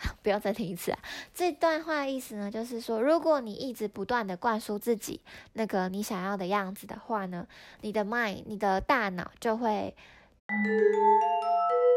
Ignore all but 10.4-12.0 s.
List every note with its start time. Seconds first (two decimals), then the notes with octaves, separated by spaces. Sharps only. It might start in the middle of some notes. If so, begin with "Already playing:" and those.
10.49 G#3
10.65 A4
10.79 G#4
10.93 A5
11.21 F5
11.42 E6
11.70 B4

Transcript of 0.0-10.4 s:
不要再听一次啊！这段话的意思呢，就是说，如果你一直不断的灌输自己那个你想要的样子的话呢，你的 mind，你的大脑就会，